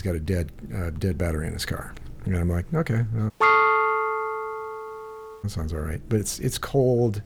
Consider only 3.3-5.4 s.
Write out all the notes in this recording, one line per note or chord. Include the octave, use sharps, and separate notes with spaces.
A4 A5 C#6 D#6 F6 C7